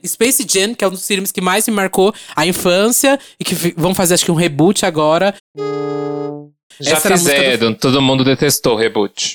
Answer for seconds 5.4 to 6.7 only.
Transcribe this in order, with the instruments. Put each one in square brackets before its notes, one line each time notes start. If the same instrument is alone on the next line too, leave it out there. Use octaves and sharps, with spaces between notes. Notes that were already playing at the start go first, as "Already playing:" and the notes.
[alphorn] D3 [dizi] G#4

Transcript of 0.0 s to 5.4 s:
Space Jam, que é um dos filmes que mais me marcou a infância e que vão fazer acho que um reboot agora.